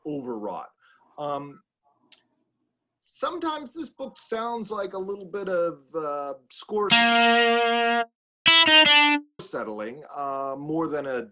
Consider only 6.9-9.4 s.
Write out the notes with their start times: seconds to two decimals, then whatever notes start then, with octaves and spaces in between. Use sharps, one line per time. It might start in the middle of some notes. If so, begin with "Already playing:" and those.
6.92 A#3
8.48 E4
8.68 D#4
8.86 D4